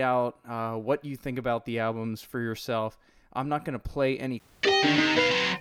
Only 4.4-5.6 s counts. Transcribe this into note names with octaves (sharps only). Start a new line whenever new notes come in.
G4 D5 D#5 G5
D3 D#3
C3 D#4
B2 B4 F5
F#3 C4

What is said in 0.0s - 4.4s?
out uh, what you think about the albums for yourself. I'm not going to play any